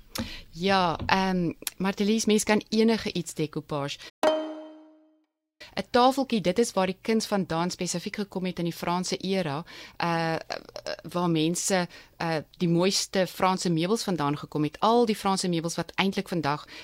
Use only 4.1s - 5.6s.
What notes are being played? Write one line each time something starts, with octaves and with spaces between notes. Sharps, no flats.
D#4 D#5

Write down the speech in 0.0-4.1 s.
Ja, ehm um, Martelies mens kan enige iets decoupage.